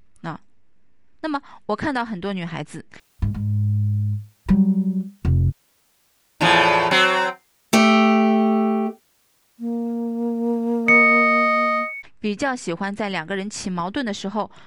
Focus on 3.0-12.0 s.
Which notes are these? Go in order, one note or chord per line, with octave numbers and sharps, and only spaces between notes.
G#2
G#2
F#3 G3
F1
E2 A2 F3
F#3 C4
A3 G4
A#3
D#5 C#7